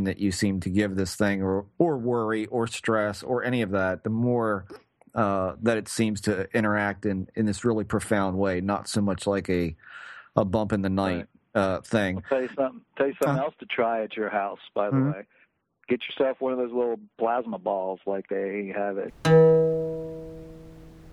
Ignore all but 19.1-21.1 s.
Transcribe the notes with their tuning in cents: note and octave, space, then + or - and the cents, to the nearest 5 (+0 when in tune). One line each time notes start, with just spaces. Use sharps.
E3 -40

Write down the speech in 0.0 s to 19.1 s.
that you seem to give this thing, or or worry, or stress, or any of that, the more uh, that it seems to interact in, in this really profound way, not so much like a a bump in the night uh, thing. I'll tell you something. Tell you something Huh? else to try at your house. By the Mhm. way, get yourself one of those little plasma balls like they have it.